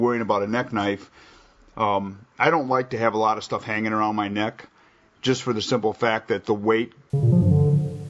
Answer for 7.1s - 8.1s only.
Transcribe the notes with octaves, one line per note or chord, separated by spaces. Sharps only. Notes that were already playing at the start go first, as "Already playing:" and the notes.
C#3
A#2
F3
G2
D3